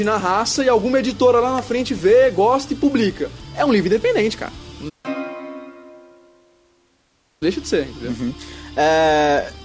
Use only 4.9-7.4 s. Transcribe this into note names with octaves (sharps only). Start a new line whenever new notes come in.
C4 C#4 F4 B4 D#5